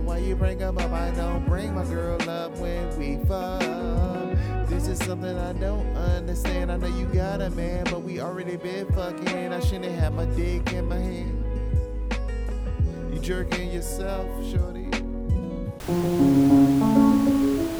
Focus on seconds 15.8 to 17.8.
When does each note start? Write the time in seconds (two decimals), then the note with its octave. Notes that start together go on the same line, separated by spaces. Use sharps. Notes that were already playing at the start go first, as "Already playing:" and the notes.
15.88 F3
16.03 F3
16.19 C#3
16.34 C#3
16.50 C#3
16.65 C#3
16.81 A3
16.96 C#4
17.12 C#4
17.27 C#4
17.43 G#4
17.58 E4